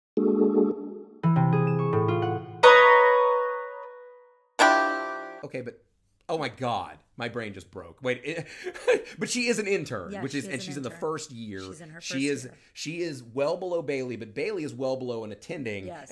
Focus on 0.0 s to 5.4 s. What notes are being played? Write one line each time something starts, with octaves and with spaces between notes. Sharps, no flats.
G#3 A#3 D4 F#4 G#4 A4
E3
C3
G#4
E7
C#6
A2
F4
F#5
B4 C#5 D#5 A#5
F3 D4 E4 G4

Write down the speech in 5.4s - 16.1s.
Okay, but oh my god, my brain just broke. Wait, it, but she is an intern, Yeah, which is is and an she's in the first year. She's in her she first is year. she is well below Bailey, but Bailey is well below an attending. Yes.